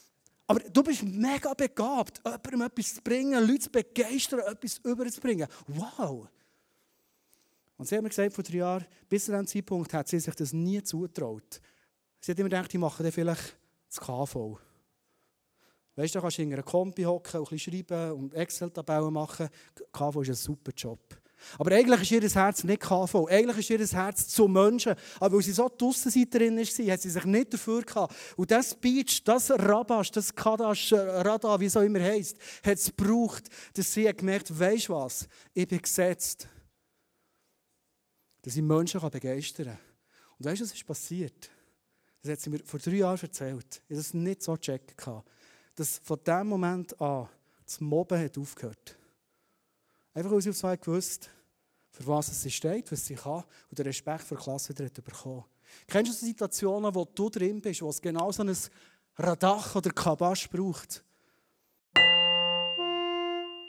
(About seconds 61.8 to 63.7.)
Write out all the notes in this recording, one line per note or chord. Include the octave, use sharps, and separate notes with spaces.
F3 B6 F7
F4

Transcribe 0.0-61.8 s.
Aber du bist mega begabt, jemandem etwas zu bringen, Leute zu begeistern, etwas überzubringen. Wow! Und sie hat mir gesagt, vor drei Jahren, bis zu diesem Zeitpunkt hat sie sich das nie zutraut. Sie hat immer gedacht, ich mache dann vielleicht das KV. Weißt du, da kannst du in einer Kompi hocken, ein bisschen schreiben und Excel-Tabellen machen. KV ist ein super Job. Aber eigentlich ist ihr Herz nicht KV. Eigentlich ist ihr Herz zu Menschen. Aber weil sie so die Aussenseiterin war, hat sie sich nicht dafür gehabt. Und das Speech, das Rabash, das Kadash, Rada, wie es auch immer heisst, hat es gebraucht, dass sie gemerkt hat, du was, ich bin gesetzt. Dass ich Menschen begeistern kann. Und weißt du, was ist passiert? Das hat sie mir vor drei Jahren erzählt. Ich habe das nicht so gecheckt. Dass von dem Moment an das Mobben hat aufgehört Einfach weil sie auf gewusst, für was sie steht, was sie kann und den Respekt vor der Klasse wieder bekommen. Kennst du so Situationen, wo du drin bist, wo es genau so ein Radach oder Kabasch braucht?